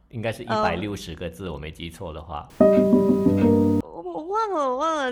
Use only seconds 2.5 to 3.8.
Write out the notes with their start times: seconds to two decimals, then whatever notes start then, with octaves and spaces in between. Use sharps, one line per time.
2.60 G3 D#5
2.77 G3
2.93 G3
3.09 G3
3.26 G2
3.41 A#3